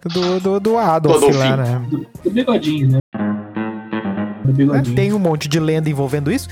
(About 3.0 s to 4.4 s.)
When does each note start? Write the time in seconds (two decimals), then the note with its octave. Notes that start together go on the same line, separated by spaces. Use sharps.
3.14 A2
3.19 G#2
3.56 A2
3.93 A2
4.05 G2
4.17 G#2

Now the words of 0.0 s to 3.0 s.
do, do, do Adolf lá, né? Do, do bigodinho, né?